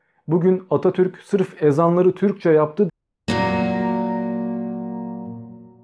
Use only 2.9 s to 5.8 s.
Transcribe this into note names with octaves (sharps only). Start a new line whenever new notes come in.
A#2 F#3 A#3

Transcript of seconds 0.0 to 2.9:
Bugün Atatürk sırf ezanları Türkçe yaptı